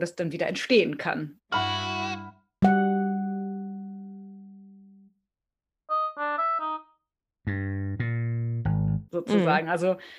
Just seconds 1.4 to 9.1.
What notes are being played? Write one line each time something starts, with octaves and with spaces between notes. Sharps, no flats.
G2 E4 F#4 F#5 B5 F6
G3 F#5
D#5
D4
E5
D#4
G2
A#2
G#1